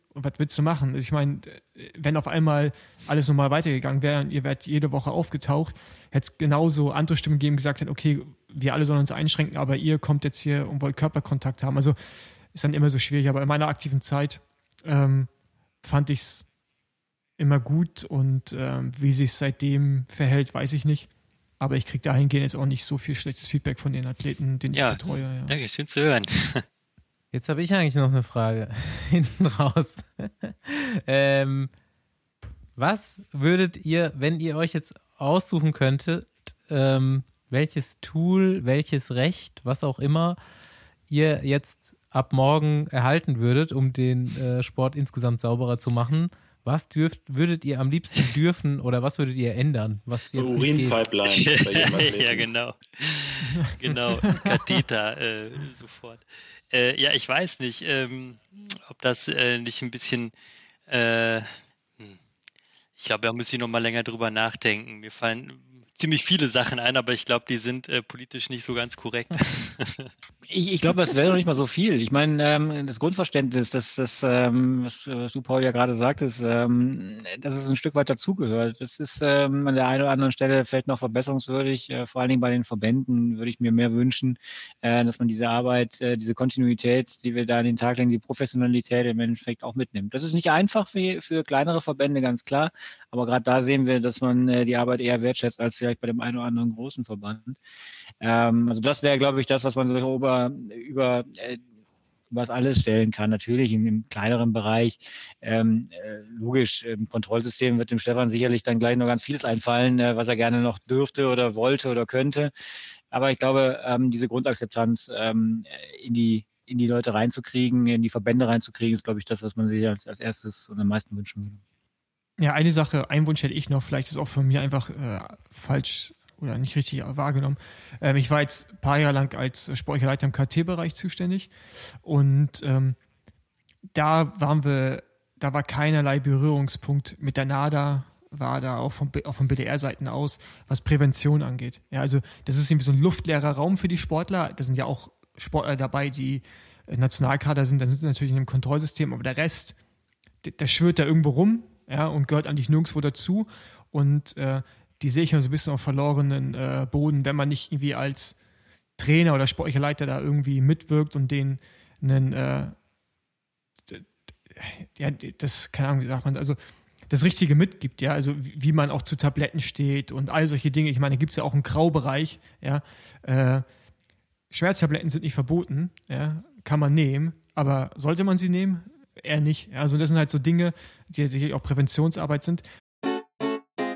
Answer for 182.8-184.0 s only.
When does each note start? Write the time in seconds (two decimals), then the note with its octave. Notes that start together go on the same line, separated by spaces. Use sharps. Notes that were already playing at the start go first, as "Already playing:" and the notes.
183.03 A3 C#4 F#4 A4
183.40 A3 C#4 F#4 A4
183.78 G#3 C4 F4 G#4